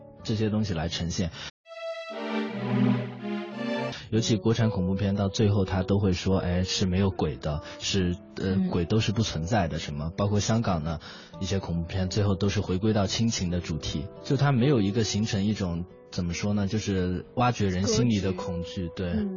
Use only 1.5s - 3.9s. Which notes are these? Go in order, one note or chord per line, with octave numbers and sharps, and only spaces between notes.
E5
A3 D4 G4 A#4
B2 G3 G#3 B3
G#3 F4
C3 A#3 D5 A5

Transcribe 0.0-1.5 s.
这些东西来呈现。